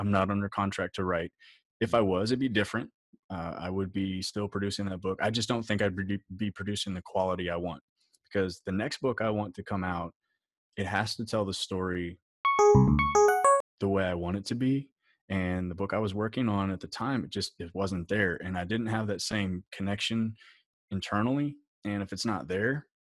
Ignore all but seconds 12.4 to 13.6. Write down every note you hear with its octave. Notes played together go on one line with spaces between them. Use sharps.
C#6
G#4
C2
D2
C#6
G#4
F#5
C#5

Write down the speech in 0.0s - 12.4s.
I'm not under contract to write. If i was it'd be different uh, I would be still producing that book. I just don't think I'd be producing the quality I want because the next book I want to come out, it has to tell the story